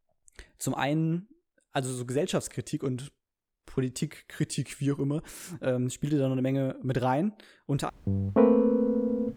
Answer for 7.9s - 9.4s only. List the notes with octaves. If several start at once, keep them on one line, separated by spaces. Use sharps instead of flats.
G2
A3 A#3 C4 A#4 B4